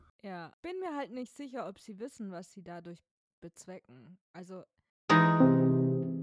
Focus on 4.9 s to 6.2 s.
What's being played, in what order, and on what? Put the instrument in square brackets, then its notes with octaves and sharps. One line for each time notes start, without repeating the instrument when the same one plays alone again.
[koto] E3 G#3 D#4
[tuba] C3 [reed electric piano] C4